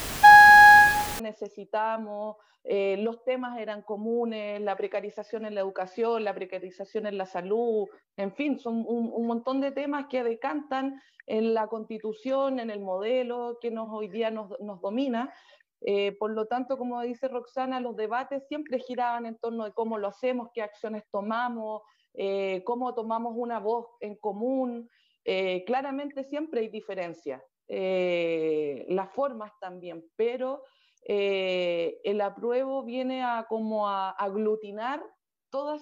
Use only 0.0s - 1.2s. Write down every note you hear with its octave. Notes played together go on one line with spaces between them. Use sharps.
G#5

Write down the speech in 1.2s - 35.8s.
necesitamos, eh, los temas eran comunes, la precarización en la educación, la precarización en la salud, en fin, son un, montón de temas que decantan en la constitución, en el modelo que nos, hoy día nos, domina. Eh, por lo tanto, como dice Roxana, los debates siempre giraban en torno de cómo lo hacemos, qué acciones tomamos, eh, cómo tomamos una voz en común. claramente siempre hay diferencias eh, las formas también, pero eh, el apruebo viene a como a aglutinar todas